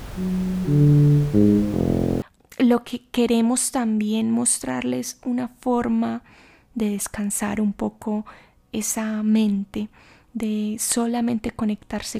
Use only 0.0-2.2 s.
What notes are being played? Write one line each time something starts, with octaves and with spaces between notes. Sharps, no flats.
F#3
D3
G#2
F1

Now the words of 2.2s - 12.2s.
Lo que queremos también mostrarles una forma de descansar un poco esa mente de solamente conectarse